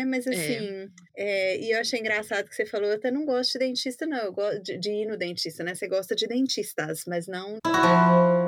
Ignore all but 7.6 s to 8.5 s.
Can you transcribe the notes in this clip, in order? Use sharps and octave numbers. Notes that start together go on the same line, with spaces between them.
E4
F#4
F3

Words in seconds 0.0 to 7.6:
Mas, é. assim, é. É, e eu achei engraçado que você falou, eu até não gosto de dentista, não. Eu gosto de, de, ir no dentista, né? Você gosta de dentistas, mas não